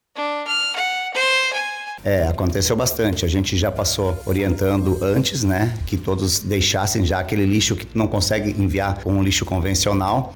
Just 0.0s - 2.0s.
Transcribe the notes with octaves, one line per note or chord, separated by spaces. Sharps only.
D4
F6
F#5
C5
G#5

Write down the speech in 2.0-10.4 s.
É, aconteceu bastante. A gente já passou orientando antes, né, que todos deixassem já aquele lixo que não consegue enviar com um lixo convencional.